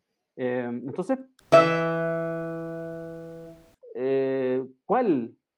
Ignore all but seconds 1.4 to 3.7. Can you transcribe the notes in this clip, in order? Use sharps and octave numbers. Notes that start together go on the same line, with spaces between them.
E3 E5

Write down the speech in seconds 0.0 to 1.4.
Eh, entonces,